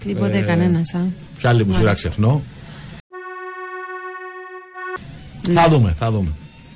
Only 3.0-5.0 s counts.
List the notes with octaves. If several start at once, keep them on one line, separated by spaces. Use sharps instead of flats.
F#4
F#4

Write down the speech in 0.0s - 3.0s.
Τίποτε ε, κανένας. Ποιοι άλλοι που σιγά Μάλιστα. ξεχνώ.